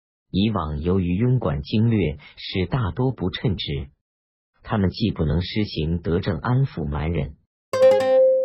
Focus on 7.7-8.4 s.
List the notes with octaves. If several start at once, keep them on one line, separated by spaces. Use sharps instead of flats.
C5
C4
G#4
C4